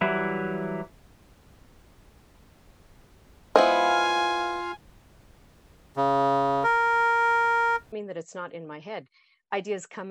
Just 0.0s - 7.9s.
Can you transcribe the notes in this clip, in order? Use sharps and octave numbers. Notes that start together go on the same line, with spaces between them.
E3 F#3 G3 E4
G#3 B3 E4 F4 C5 D#5 F5 G#5
C#3
A#4